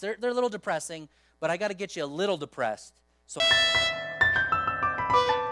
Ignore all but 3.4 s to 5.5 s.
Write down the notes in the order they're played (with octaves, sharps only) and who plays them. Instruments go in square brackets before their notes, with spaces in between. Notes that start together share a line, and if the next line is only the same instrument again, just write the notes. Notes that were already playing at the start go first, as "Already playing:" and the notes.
Already playing: [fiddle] E5
[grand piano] A6
B6
A6
G6
E6
E6
D6
B5
B5
[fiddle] B4 [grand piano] D6
[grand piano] A5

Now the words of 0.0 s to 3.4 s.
They're, they're a little depressing, but I got to get you a little depressed so